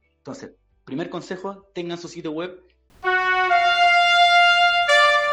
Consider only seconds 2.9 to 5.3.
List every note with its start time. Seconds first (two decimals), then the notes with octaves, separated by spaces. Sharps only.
3.05 F#4
3.51 F5
4.89 D5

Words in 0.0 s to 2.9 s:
Entonces, primer consejo, tengan su sitio web